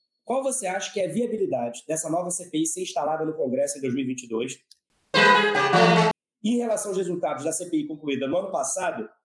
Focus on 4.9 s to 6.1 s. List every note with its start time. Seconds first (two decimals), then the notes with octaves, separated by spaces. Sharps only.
5.14 G3 B4 C5
5.34 G#4
5.55 C#3 G4
5.73 E3 G#3 A3
5.96 G#3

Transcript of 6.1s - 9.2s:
E em relação aos resultados da CPI concluída no ano passado,